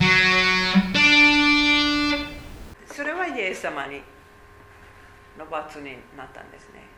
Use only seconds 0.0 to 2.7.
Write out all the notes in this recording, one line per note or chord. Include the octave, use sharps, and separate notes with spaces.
F#3
D4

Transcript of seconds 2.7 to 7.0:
それはイエス様にの罰になったんですね。